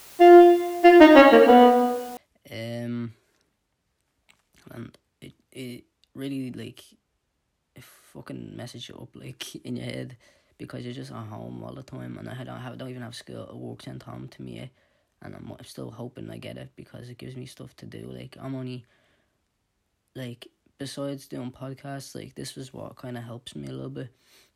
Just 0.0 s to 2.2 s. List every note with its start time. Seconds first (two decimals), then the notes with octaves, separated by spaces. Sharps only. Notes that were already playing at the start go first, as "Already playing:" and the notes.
0.20 F4
0.84 F4
1.00 D#4
1.16 C#4
1.32 A#3
1.48 B3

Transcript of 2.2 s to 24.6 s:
um, and it it really like it fucking messes you up like in your head because you're just at home all the time, and I don't have don't even have school work sent home to me, and I'm, I'm still hoping I get it because it gives me stuff to do. Like I'm only like besides doing podcasts, like this is what kind of helps me a little bit,